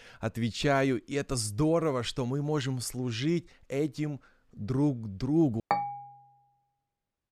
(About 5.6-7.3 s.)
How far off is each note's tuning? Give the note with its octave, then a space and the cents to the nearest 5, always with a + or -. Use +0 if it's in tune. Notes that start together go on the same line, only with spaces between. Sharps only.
G#5 -35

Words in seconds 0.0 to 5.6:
отвечаю. И это здорово, что мы можем служить этим друг другу.